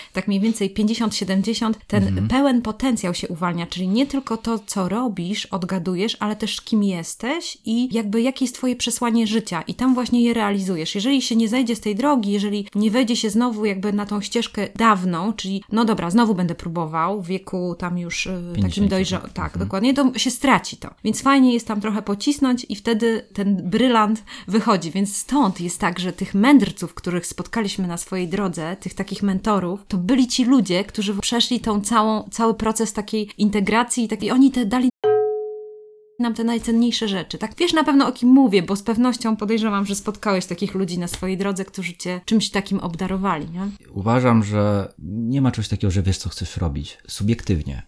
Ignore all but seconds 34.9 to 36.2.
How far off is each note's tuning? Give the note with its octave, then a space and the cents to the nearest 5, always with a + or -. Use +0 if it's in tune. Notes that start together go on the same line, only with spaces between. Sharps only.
G#4 +45 F#5 -10